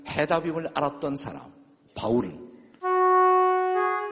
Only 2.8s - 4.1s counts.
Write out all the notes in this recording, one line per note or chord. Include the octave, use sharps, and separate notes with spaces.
F#4
G#4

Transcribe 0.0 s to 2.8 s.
해답임을 알았던 사람, 바울은